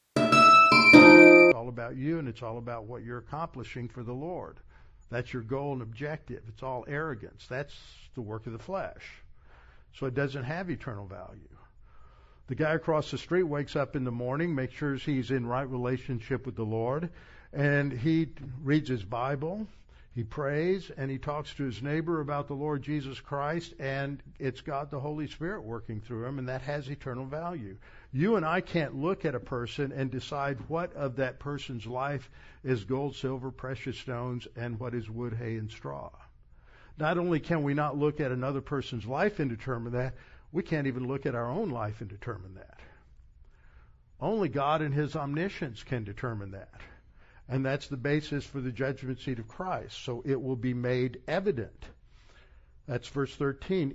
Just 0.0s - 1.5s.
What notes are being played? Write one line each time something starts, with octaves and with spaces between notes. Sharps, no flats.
E5
E5 E6
C6 D7
F3 D#4